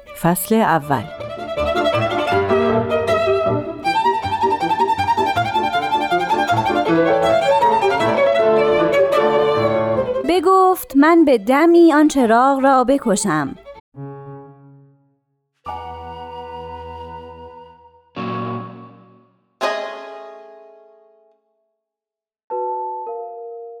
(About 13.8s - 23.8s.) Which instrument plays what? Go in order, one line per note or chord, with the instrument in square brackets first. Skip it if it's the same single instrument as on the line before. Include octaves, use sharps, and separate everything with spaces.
[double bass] C#3
[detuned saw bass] E2 [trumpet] B4 [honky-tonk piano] F#5 D6 [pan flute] A#5
[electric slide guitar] A#2 F#3 C#4
[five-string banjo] A3 C#4 G#4 B4 D#5
[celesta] F#4 B4 A5
A#4 F5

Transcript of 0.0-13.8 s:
فصل اول. بگفت من به دمی آن چراغ را بکشم.